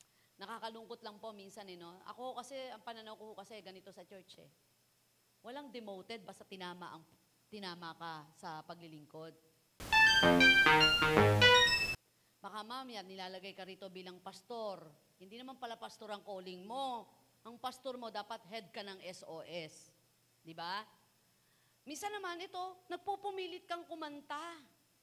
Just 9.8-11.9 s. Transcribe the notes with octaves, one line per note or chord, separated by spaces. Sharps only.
A5
G6
F2
G5
D#3
F6
D#3
G#2
B4
A#6
E7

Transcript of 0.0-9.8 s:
Nakakalungkot lang po minsan eh, no? Ako kasi, ang pananaw ko kasi ganito sa church eh. Walang demoted basta tinama, ang, tinama ka sa paglilingkod.